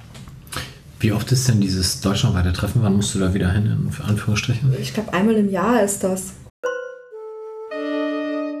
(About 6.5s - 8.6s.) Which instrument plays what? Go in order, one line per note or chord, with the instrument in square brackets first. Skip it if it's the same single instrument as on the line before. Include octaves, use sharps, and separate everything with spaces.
[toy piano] B4 C5 C6
[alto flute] A4
[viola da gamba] D4 [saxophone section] D#5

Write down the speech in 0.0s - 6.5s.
Wie oft ist denn dieses deutschlandweite Treffen? Wann musst du da wieder hin, in Anführungsstrichen? Ich glaube, einmal im Jahr ist das.